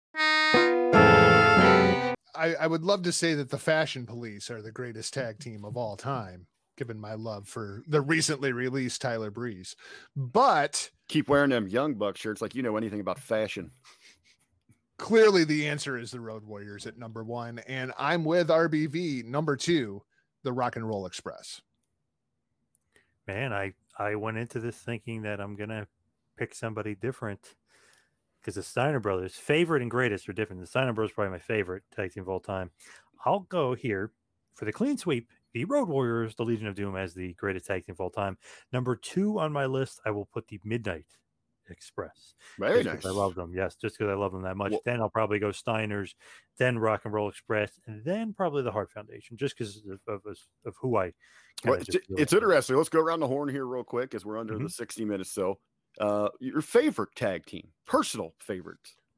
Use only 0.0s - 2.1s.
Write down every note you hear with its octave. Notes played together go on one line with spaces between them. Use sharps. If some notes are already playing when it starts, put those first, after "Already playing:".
D#4
B3 F4
F2 A2 C#3 E3 G#3 C4 A4 F5
F#2 C3 F#3 G#3 B3 G4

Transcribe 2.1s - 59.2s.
I, I would love to say that the Fashion Police are the greatest tag team of all time, given my love for the recently released Tyler Breeze. But Keep wearing them Young Buck shirts like you know anything about fashion. Clearly the answer is the Road Warriors at number one, and I'm with RBV number two, the Rock and Roll Express. Man, I I went into this thinking that I'm gonna pick somebody different because the Steiner brothers, favorite and greatest, are different. The Steiner brothers probably my favorite tag team of all time. I'll go here for the clean sweep. The Road Warriors, the Legion of Doom, as the greatest tag team of all time. Number two on my list, I will put the Midnight Express. Very Just 'cause nice. I love them. Yes, just because I love them that much. Well- then I'll probably go Steiners, then Rock and Roll Express, and then probably the Hart Foundation, just because of, of, of, of who I. Well, it's, it's like. interesting. Let's go around the horn here real quick as we're under the Mhm. 60 minutes. So, uh, your favorite tag team, personal favorites.